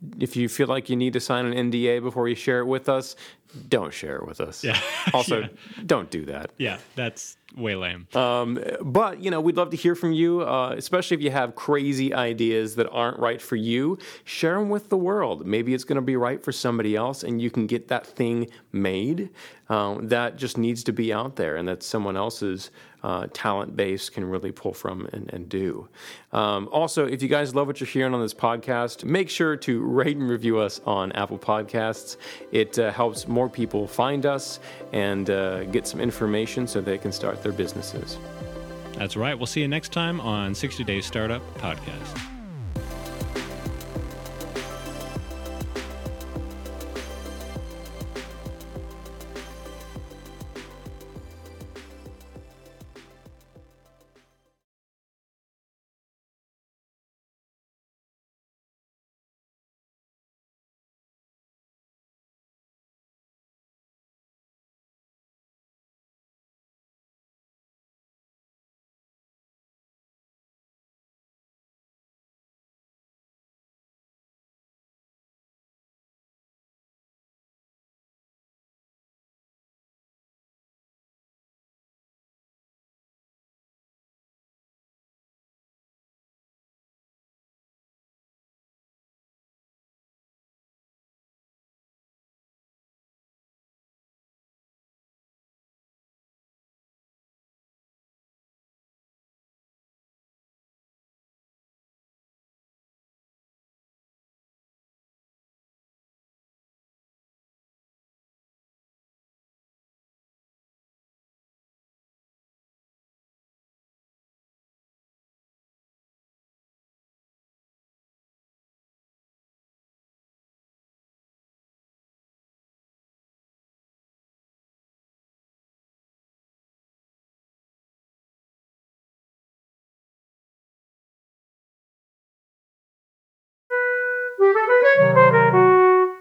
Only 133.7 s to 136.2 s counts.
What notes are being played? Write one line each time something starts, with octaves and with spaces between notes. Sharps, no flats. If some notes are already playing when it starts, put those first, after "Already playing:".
Already playing: B4
G4
A4
B4
C#5
C3 D#3 F#3 C#5
C5
A#4
F#4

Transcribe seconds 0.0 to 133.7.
if you feel like you need to sign an NDA before you share it with us, don't share it with us. Yeah. also, yeah. don't do that. Yeah, that's way lame. Um, but you know, we'd love to hear from you, uh, especially if you have crazy ideas that aren't right for you. Share them with the world. Maybe it's going to be right for somebody else, and you can get that thing made. Um, that just needs to be out there, and that someone else's uh, talent base can really pull from and, and do. Um, also, if you guys love what you're hearing on this podcast, make sure to rate and review us on Apple Podcasts. It uh, helps more people find us and uh, get some information so they can start their businesses. That's right. We'll see you next time on 60 Days Startup Podcast.